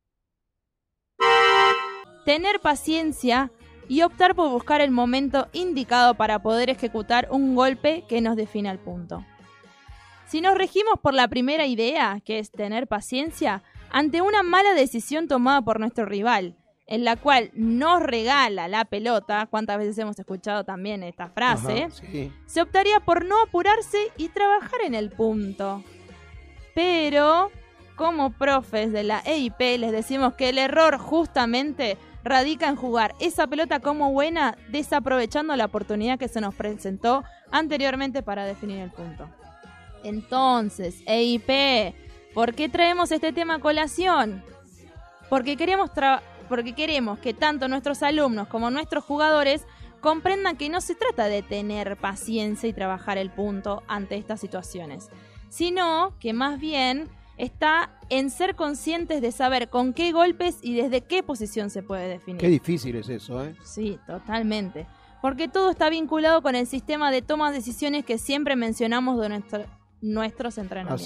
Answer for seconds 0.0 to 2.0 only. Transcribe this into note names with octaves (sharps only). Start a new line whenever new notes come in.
G4 A#4 B5 C6 E6